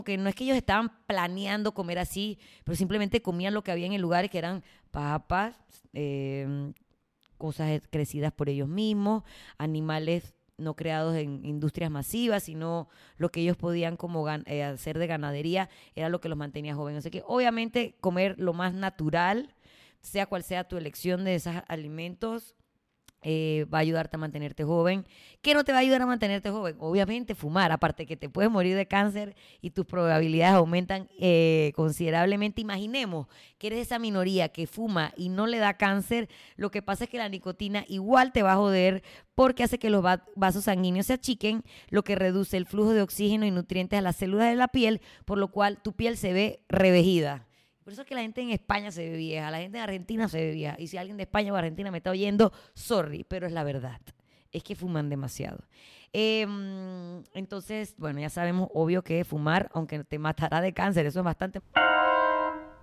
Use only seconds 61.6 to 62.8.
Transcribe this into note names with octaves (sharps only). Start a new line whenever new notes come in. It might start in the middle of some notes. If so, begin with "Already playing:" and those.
D#4 E4 C5 F5 F#5